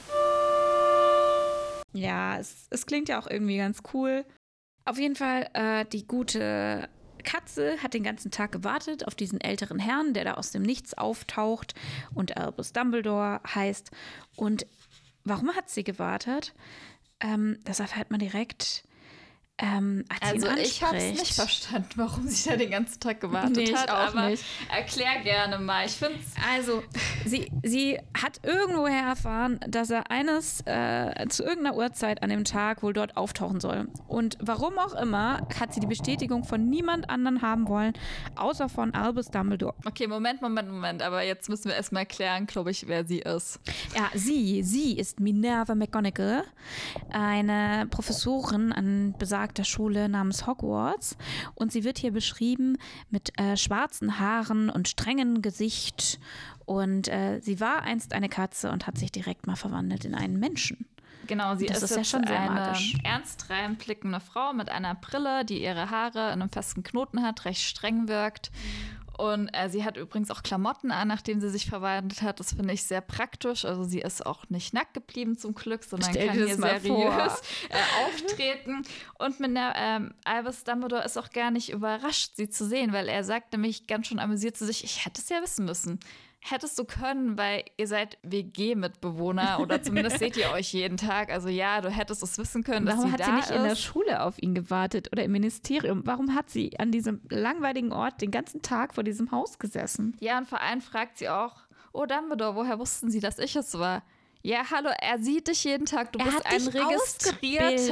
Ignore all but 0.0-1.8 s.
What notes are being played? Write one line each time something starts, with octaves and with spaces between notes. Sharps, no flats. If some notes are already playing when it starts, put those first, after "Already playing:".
F4 D5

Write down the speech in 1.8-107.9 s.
Ja, es, es klingt ja auch irgendwie ganz cool. Auf jeden Fall, äh, die gute Katze hat den ganzen Tag gewartet auf diesen älteren Herrn, der da aus dem Nichts auftaucht und Albus Dumbledore heißt. Und warum hat sie gewartet? Ähm, das erfährt man direkt, ähm, als Also ich habe es nicht verstanden, warum sie da den ganzen Tag gewartet Nee, ich hat. aber nicht. erklär gerne mal. Ich finde Also, sie, sie hat irgendwoher erfahren, dass er eines äh, zu irgendeiner Uhrzeit an dem Tag wohl dort auftauchen soll. Und warum auch immer, hat sie die Bestätigung von niemand anderen haben wollen, außer von Albus Dumbledore. Okay, Moment, Moment, Moment. Aber jetzt müssen wir erstmal klären, glaube ich, wer sie ist. Ja, sie, sie ist Minerva McGonagall, eine Professorin an besagter Schule namens Hogwarts. Und sie wird hier beschrieben mit äh, schwarzen Haaren und strengem Gesicht. Und äh, sie war einst eine Katze und hat sich direkt mal verwandelt in einen Menschen. Genau, sie Das ist, ist ja schon sehr eine magisch. ernst reinblickende Frau mit einer Brille, die ihre Haare in einem festen Knoten hat, recht streng wirkt. Und äh, sie hat übrigens auch Klamotten an, nachdem sie sich verwandelt hat. Das finde ich sehr praktisch. Also sie ist auch nicht nackt geblieben zum Glück, sondern Stell kann hier seriös äh, auftreten. Und mit der, ähm, Albus Dumbledore ist auch gar nicht überrascht, sie zu sehen, weil er sagt nämlich ganz schon amüsiert zu sich, ich hätte es ja wissen müssen. Hättest du können, weil ihr seid WG-Mitbewohner oder zumindest seht ihr euch jeden Tag. Also ja, du hättest es wissen können, dass Warum hat sie nicht ist. in der Schule auf ihn gewartet oder im Ministerium? Warum hat sie an diesem langweiligen Ort den ganzen Tag vor diesem Haus gesessen? Ja, und vor allem fragt sie auch, oh Dumbledore, woher wussten Sie, dass ich es war? Ja, hallo, er sieht dich jeden Tag. Du Er bist hat ein registrierter ausgebildet.